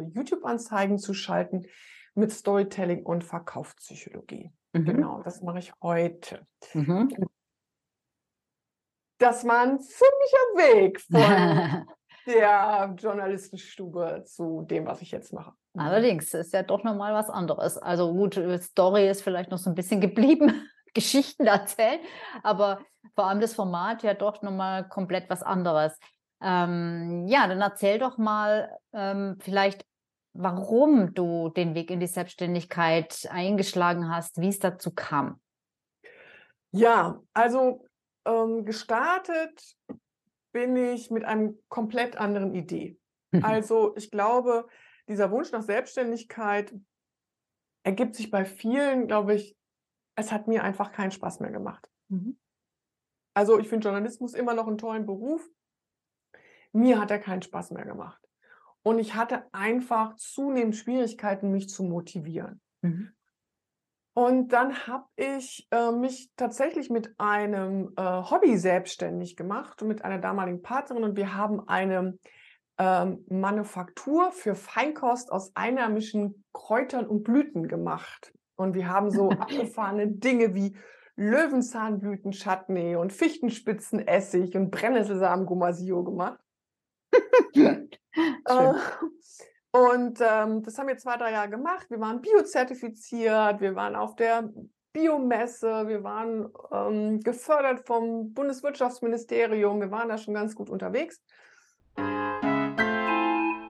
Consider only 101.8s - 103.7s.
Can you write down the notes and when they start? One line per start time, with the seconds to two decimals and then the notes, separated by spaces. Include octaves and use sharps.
101.98 G2 G#4 C5
102.42 C#3 G#3 B3 E5
102.78 A3 C4 F4 G6 B6
103.08 E4 G#5 A5